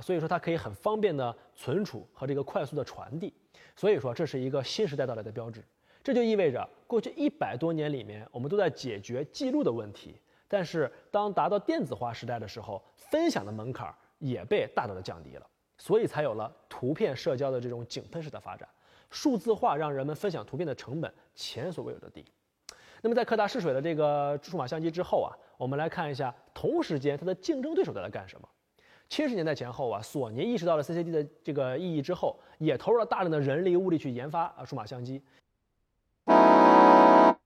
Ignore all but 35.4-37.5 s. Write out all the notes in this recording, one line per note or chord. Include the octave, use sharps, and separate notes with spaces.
F#3 A3 B3 C#4 D#4 E4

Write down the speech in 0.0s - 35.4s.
所以说它可以很方便的存储和这个快速的传递。所以说这是一个新时代到来的标志。这就意味着，过去一百多年里面，我们都在解决记录的问题。但是，当达到电子化时代的时候，分享的门槛也被大大的降低了，所以才有了图片社交的这种井喷式的发展。数字化让人们分享图片的成本前所未有的低。那么在柯达试水的这个数码相机之后啊，我们来看一下同时间它的竞争对手在在干什么。七十年代前后啊，索尼意识到了 CCD 的这个意义之后，也投入了大量的人力物力去研发啊数码相机。